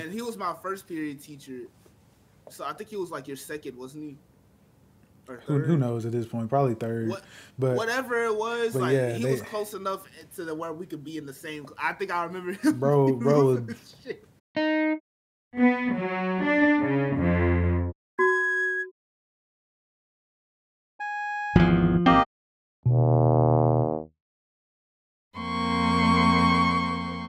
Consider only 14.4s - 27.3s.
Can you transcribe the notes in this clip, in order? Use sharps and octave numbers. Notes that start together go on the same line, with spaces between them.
D#4
B3
F#3
D4
C#3
F2
F#4 G#6
G#5
G#1 E2 F3
G#1 A#3 C4 G4 D#5
D#2 B2
F2 A#3 C4 C6 C#6